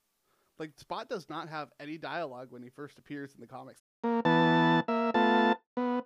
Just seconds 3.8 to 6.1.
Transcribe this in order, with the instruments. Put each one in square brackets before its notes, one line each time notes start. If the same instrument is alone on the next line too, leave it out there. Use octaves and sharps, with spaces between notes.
[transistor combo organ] A#3
E3 B3 A5
A#3 E5
A3 B3 F4 A5
B3